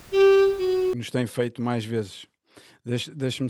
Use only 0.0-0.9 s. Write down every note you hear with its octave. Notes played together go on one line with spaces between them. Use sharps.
G4
F#4